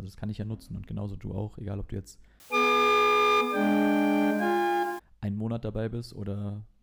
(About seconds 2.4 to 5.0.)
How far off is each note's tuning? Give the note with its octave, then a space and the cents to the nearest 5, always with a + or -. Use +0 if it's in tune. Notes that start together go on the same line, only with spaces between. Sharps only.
B3 +0 G#4 +20 D6 +40
G#3 +0 D4 +0 G5 +0
F4 +0 G#5 -35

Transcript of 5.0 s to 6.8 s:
einen Monat dabei bist oder